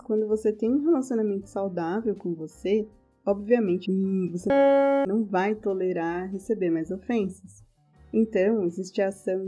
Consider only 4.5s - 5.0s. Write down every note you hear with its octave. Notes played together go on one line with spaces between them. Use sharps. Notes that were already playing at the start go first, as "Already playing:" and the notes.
Already playing: C#4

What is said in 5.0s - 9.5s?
não vai tolerar receber mais ofensas. Então, existe a ação